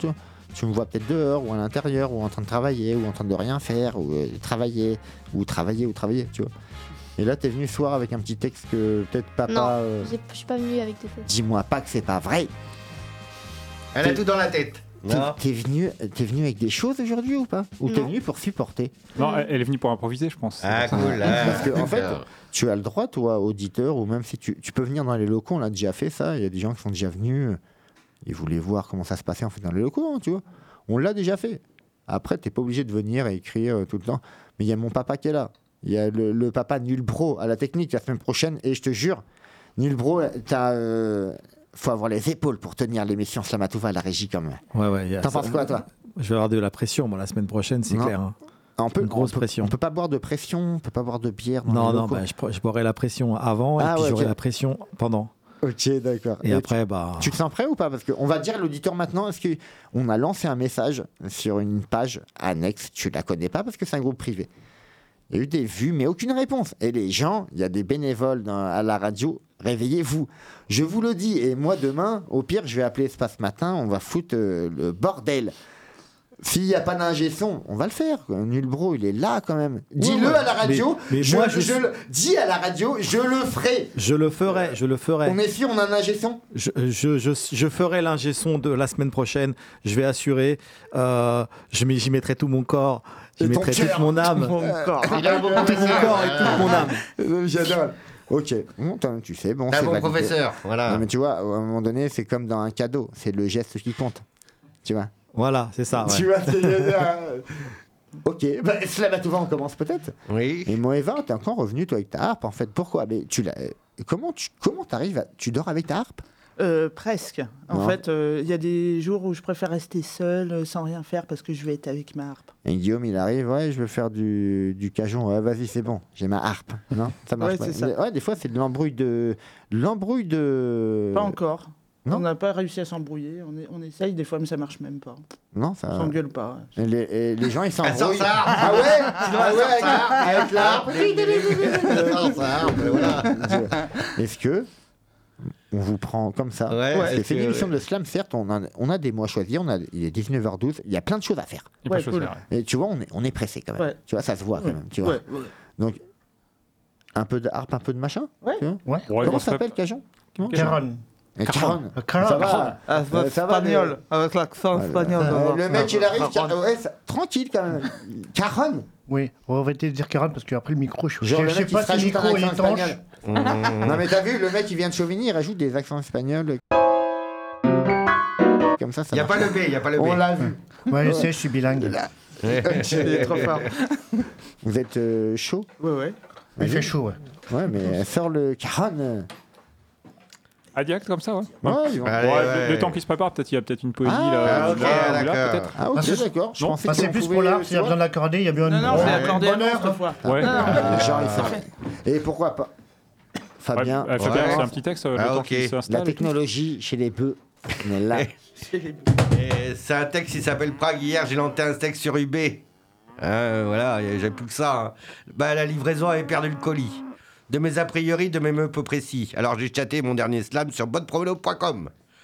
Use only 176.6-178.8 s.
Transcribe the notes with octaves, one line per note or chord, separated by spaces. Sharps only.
E4 C5 C#5 G#5 B5 D#6
C3 F3 F#3
G3 G4 C#7
C6 C#6 D#6 F#6 G#6 B6
G3 A#3 B3 D#4 F4 F#4
D4 D#4 B4 A#5 C#6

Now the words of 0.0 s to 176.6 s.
vois. Tu me vois peut-être dehors, ou à l'intérieur, ou en train de travailler, ou en train de rien faire, ou euh, travailler, ou travailler, ou travailler, tu vois. Et là, t'es venu ce soir avec un petit texte que peut-être papa. Non. euh, Je suis pas venue avec des tests. Dis-moi pas que c'est pas vrai. Elle a tout dans la tête. T'es venu, t'es venu avec des choses aujourd'hui ou pas Ou t'es venu pour supporter Non, elle est venue pour improviser, je pense. Ah, ça. cool. ah. Parce que, en fait, tu as le droit, toi, auditeur, ou même si tu, tu peux venir dans les locaux, on l'a déjà fait ça, il y a des gens qui sont déjà venus, euh, ils voulaient voir comment ça se passait en fait dans les locaux, hein, tu vois. On l'a déjà fait. Après, t'es pas obligé de venir et écrire euh, tout le temps. Mais il y a mon papa qui est là. Il y a le, le papa Nul Bro à la technique la semaine prochaine, et je te jure, Nul Bro, t'as. euh, faut avoir les épaules pour tenir l'émission Slamatouva à la régie quand même. Ouais, ouais. T'en penses quoi, toi? Je vais avoir de la pression, moi, la semaine prochaine, c'est clair. hein. on peut, Une grosse on peut- pression. On peut pas boire de pression, on peut pas boire de bière. Dans Non, les non, bah, je, boirai la pression avant Ah, et puis ouais, j'aurai la pression pendant. Ok, d'accord. Et, Et après, bah. Tu te sens prêt ou pas? Parce qu'on va dire à l'auditeur maintenant, est-ce qu'on a lancé un message sur une page annexe, tu la connais pas parce que c'est un groupe privé. Il y a eu des vues, mais aucune réponse. Et les gens, il y a des bénévoles à la radio, réveillez-vous. Je vous le dis, et moi demain, au pire, je vais appeler Espace Matin, on va foutre euh, le bordel. S'il n'y a pas d'ingé son, on va le faire. quoi. Nul bro, il est là quand même. Dis-le ouais. à la radio. Mais- mais je, moi, je le dis à la radio, je le ferai. Je le ferai, je le ferai. On est sûr, on a un ingé son Je, je, je, je ferai l'ingé son de la semaine prochaine. Je vais assurer. Euh, je m'y- j'y mettrai tout mon corps. J'y mettrai cœur. toute mon âme. Tout mon corps et toute mon âme. J'adore. Ok, bon, tu sais, bon, c'est bon professeur, voilà. Non, mais tu vois, à un moment donné, c'est comme dans un cadeau, c'est le geste qui compte. Tu vois? Voilà, c'est ça. ouais. Tu vois, c'est- euh, Ok, bah, Slamatouva, on commence peut-être. Oui. Et Moeva, t'es encore revenu, toi, avec ta harpe, en fait. Pourquoi? Mais tu l'as. euh, Comment tu comment t'arrives à. Tu dors avec ta harpe? Euh, presque. En Non. fait, euh, il y a des jours où je préfère rester seul, euh, sans rien faire, parce que je vais être avec ma harpe. Et Guillaume, il arrive, ouais, je veux faire du, du cajon. Ouais, vas-y, c'est bon, j'ai ma harpe. Non Ça marche Ouais, pas. ça. Ouais, des fois, c'est de l'embrouille de. L'embrouille de. Pas encore. Non. On n'a pas réussi à s'embrouiller. On, est- on essaye des fois, mais ça marche même pas. Non, ça. On s'engueule pas. Et les, et les gens, ils s'embrouillent. Ah ouais? Ah ouais, avec, avec la harpe. Elle sort sa harpe, voilà. Est-ce que on vous prend comme ça? Ouais, est-ce c'est une émission de slam, certes, on a, on a des mois à choisir, on a, il est 19h12, il y a plein de choses à faire. Il y a pas Ouais, de chose cool. à faire, ouais. Et tu vois, on est, on est pressé quand même. Ouais. Tu vois, ça se voit quand même. Tu vois. Ouais, ouais. Donc, un peu de harpe, un peu de machin Ouais. tu vois? Ouais. Ouais, Comment s'appelle, Cajon Caron. Caron. Euh, Caron. Ça va Euh, ça va, le- avec l'accent euh, le mec, il arrive, Car- ouais, ça- tranquille quand même. Caron Oui, on va essayer de dire Caron parce qu'après le micro, je, Genre je sais pas si le micro est étanche. espagnol. Non mais t'as vu, le mec, il vient de Chauvigny, il rajoute des accents espagnols